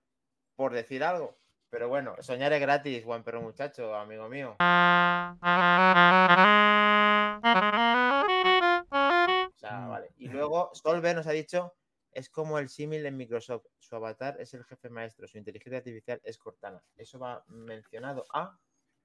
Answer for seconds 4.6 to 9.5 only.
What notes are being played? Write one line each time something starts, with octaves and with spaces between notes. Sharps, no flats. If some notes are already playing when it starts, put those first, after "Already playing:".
Already playing: F3
F3
F#3
F3
F#3
F3
F#3
F3
F#3
G#3
A#3
F#3
G#3
G#3
A#3
B3
C#4
G#4
F#4
F#4
F4
C#4
F4
F#4